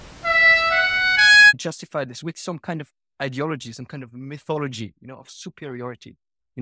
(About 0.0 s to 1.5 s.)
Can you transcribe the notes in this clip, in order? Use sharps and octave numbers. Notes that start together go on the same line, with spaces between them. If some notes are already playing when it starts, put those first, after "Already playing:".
E5
F#5
G#5